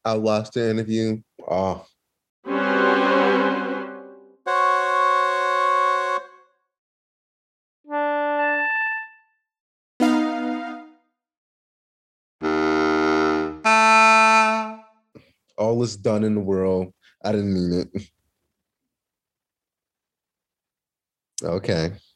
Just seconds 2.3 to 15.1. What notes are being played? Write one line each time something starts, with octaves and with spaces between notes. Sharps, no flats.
G3 C4 C#4 F#4 B4 C5
F#4 C5 C#5 F#5
D4
A5
B3 D#4 F5
D#2
A3